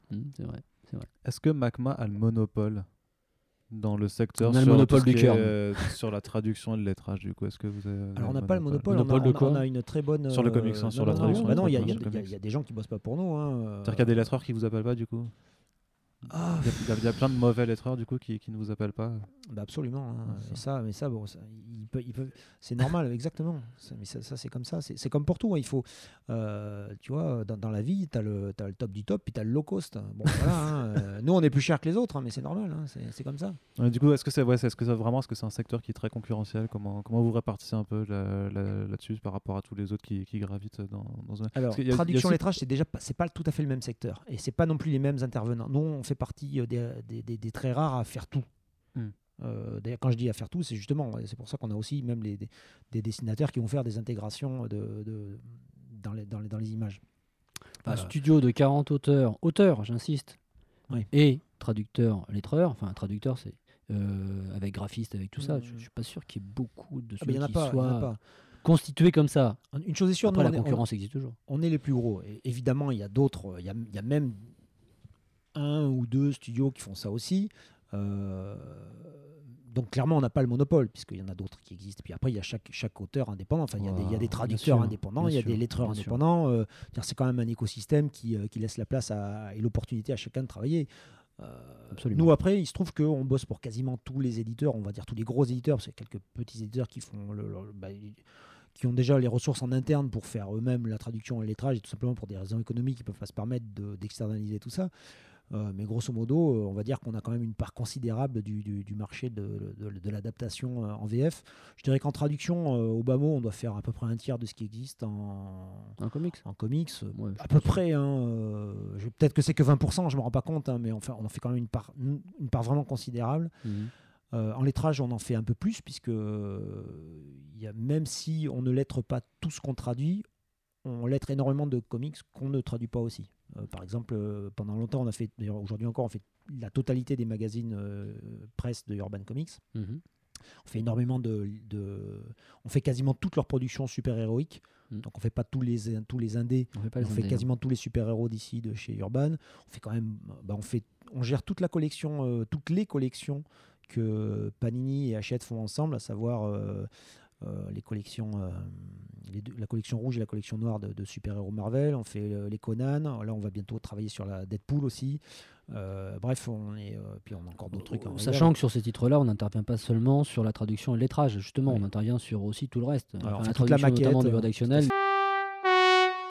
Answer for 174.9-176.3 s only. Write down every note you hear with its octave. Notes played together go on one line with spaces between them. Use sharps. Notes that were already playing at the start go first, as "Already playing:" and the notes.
Already playing: G4
F#4